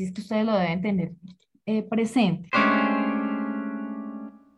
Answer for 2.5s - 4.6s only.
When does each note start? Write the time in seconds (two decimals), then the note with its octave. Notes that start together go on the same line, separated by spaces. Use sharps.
2.53 G#3 A3 C#4 D4 G4 C5